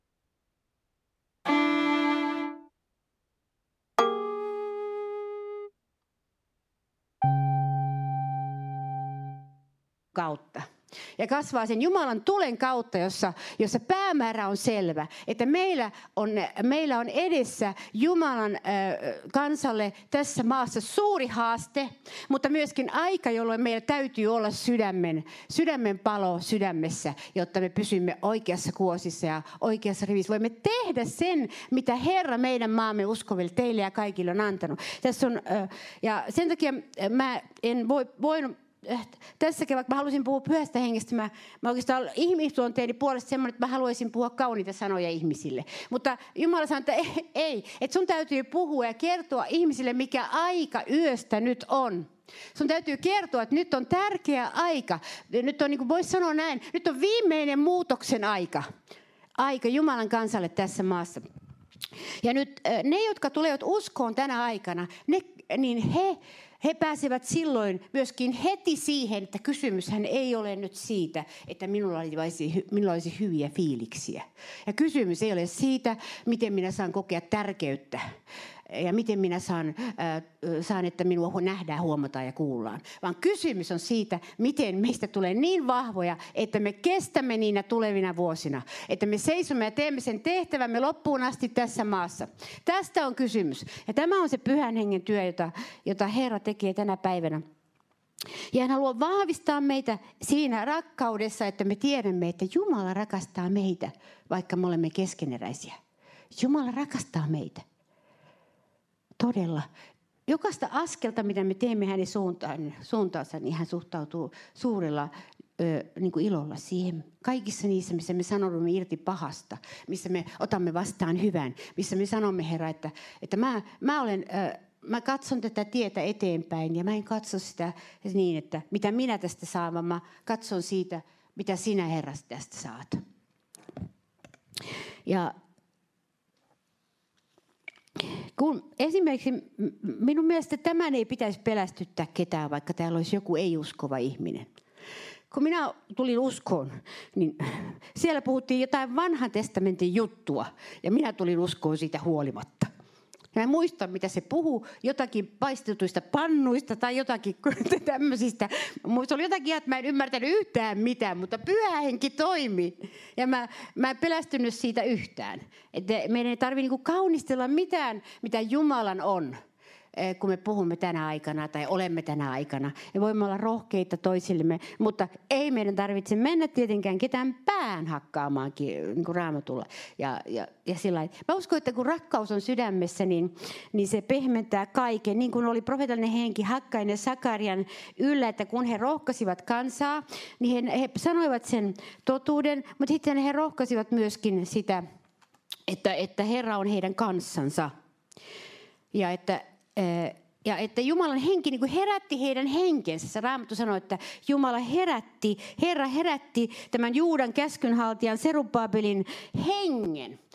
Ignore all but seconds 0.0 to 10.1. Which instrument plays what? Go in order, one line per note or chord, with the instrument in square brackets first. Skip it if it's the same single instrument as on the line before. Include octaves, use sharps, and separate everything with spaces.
[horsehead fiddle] D4 E4
[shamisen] A#3 G4 [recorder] G#4 [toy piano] D6
[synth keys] C#3 G5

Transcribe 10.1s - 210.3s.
kautta ja kasvaa sen Jumalan tulen kautta, jossa, jossa päämäärä on selvä. Että meillä on, meillä on edessä Jumalan äh, kansalle tässä maassa suuri haaste, mutta myöskin aika, jolloin meillä täytyy olla sydämen, sydämen palo sydämessä, jotta me pysymme oikeassa kuosissa ja oikeassa rivissä. Voimme tehdä sen, mitä Herra meidän maamme uskoville teille ja kaikille on antanut. Tässä on, äh, ja sen takia mä en voi, voinut tässäkin, vaikka mä haluaisin puhua pyhästä hengestä, mä, mä oikeastaan ihmisluonteeni puolesta semmoinen, että mä haluaisin puhua kauniita sanoja ihmisille. Mutta Jumala sanoi, että ei, ei, että sun täytyy puhua ja kertoa ihmisille, mikä aika yöstä nyt on. Sun täytyy kertoa, että nyt on tärkeä aika. Nyt on, niin kuin voisi sanoa näin, nyt on viimeinen muutoksen aika. Aika Jumalan kansalle tässä maassa. Ja nyt ne, jotka tulevat uskoon tänä aikana, ne, niin he, he pääsevät silloin myöskin heti siihen, että kysymyshän ei ole nyt siitä, että minulla olisi, minulla olisi hyviä fiiliksiä. Ja kysymys ei ole siitä, miten minä saan kokea tärkeyttä ja miten minä saan, äh, saan, että minua nähdään, huomataan ja kuullaan. Vaan kysymys on siitä, miten meistä tulee niin vahvoja, että me kestämme niinä tulevina vuosina. Että me seisomme ja teemme sen tehtävämme loppuun asti tässä maassa. Tästä on kysymys. Ja tämä on se pyhän hengen työ, jota, jota Herra tekee tänä päivänä. Ja hän haluaa vahvistaa meitä siinä rakkaudessa, että me tiedämme, että Jumala rakastaa meitä, vaikka me olemme keskeneräisiä. Jumala rakastaa meitä todella jokaista askelta, mitä me teemme hänen suuntaan, suuntaansa, niin hän suhtautuu suurella ö, niin kuin ilolla siihen. Kaikissa niissä, missä me sanoudumme irti pahasta, missä me otamme vastaan hyvän, missä me sanomme, Herra, että, että mä, mä, olen, ö, mä katson tätä tietä eteenpäin ja mä en katso sitä niin, että mitä minä tästä saan, vaan mä katson siitä, mitä sinä, Herra, tästä saat. Ja kun esimerkiksi minun mielestä tämän ei pitäisi pelästyttää ketään, vaikka täällä olisi joku ei-uskova ihminen. Kun minä tulin uskoon, niin siellä puhuttiin jotain vanhan testamentin juttua, ja minä tulin uskoon siitä huolimatta. Ja en muista, mitä se puhuu, jotakin paistetuista pannuista tai jotakin tämmöisistä. Se oli jotakin, että mä en ymmärtänyt yhtään mitään, mutta pyhä henki toimi. Ja mä, mä en pelästynyt siitä yhtään. Että meidän ei tarvitse niinku kaunistella mitään, mitä Jumalan on. Eh, kun me puhumme tänä aikana tai olemme tänä aikana. Me voimme olla rohkeita toisillemme, mutta ei meidän tarvitse mennä tietenkään ketään pään hakkaamaankin niin kuin raamatulla. Ja, ja, ja sillä Mä uskon, että kun rakkaus on sydämessä, niin, niin se pehmentää kaiken. Niin kuin oli profeetallinen henki Hakkainen Sakarian yllä, että kun he rohkasivat kansaa, niin he, he sanoivat sen totuuden, mutta sitten he rohkasivat myöskin sitä, että, että Herra on heidän kanssansa. Ja että ja että Jumalan henki niin kuin herätti heidän henkensä. Se Raamattu sanoi, että Jumala herätti, Herra herätti tämän Juudan käskynhaltijan Serubabelin hengen.